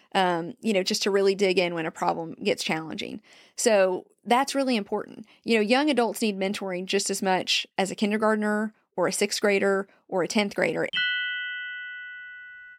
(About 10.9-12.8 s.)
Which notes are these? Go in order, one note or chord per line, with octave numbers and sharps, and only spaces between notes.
F#6 B6 E7 F#7 G7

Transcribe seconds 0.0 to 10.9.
um, you know, just to really dig in when a problem gets challenging. So that's really important. You know, young adults need mentoring just as much as a kindergartner or a sixth grader or a 10th grader.